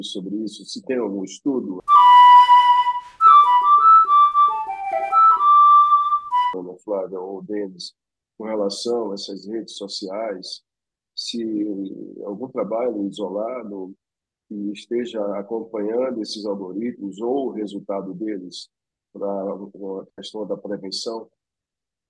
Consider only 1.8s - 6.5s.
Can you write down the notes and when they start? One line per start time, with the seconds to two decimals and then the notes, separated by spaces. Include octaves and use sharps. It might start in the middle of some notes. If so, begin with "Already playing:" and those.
1.88 D6
1.96 B5
3.21 E6
3.28 D6
3.45 B5
3.63 D6
3.79 E6
4.06 D6
4.33 D6
4.49 A5
4.68 G5
4.85 G5
4.93 E5
5.01 G5
5.12 E6
5.31 B5
5.38 D6
6.32 B5